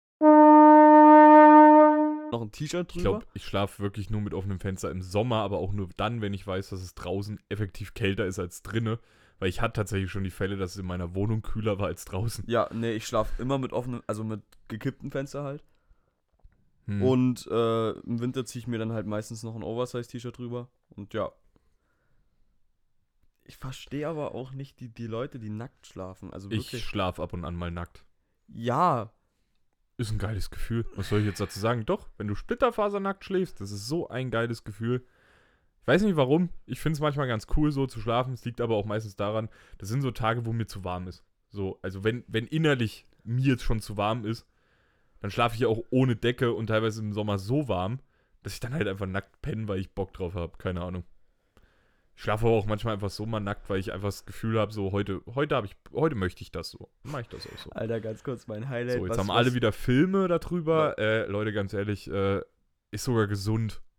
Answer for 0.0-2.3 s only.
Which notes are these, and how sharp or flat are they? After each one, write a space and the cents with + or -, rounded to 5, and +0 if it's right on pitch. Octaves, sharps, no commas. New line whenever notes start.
D#4 -45